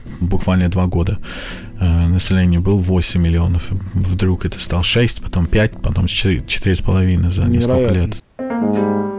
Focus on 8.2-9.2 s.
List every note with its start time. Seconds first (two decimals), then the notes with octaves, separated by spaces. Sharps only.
8.39 C4
8.50 A#3
8.61 G#2 G#3
8.77 G3